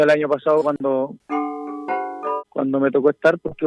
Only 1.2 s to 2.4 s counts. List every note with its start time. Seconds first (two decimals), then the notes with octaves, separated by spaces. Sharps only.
1.29 D4 A4 F#5 G5 C6 D6
1.67 G#4
1.88 F4 G4 B4 C5 F#5 A5
2.23 A4 D5 B5